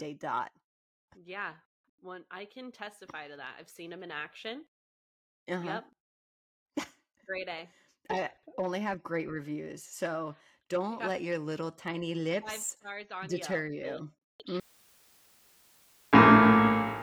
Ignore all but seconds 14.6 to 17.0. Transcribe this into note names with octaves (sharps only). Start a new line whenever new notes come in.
A#1 A2 A#3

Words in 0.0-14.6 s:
day dot. Yeah. One I can testify to that. I've seen him in action. Uh-huh. Yep. Great A. I only have great reviews. So don't Yeah. let your little tiny lips deter Yelp. you.